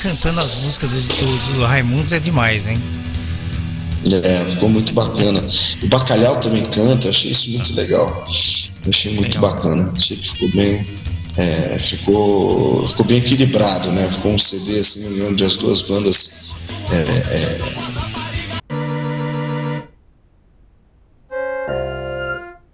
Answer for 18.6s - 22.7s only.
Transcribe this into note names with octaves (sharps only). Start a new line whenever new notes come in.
D3 A#3 B4
C#4 C5
C2 F4 F6